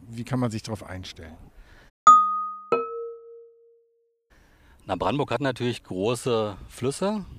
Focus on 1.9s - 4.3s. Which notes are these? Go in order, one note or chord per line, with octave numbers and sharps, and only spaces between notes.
D#6
A#4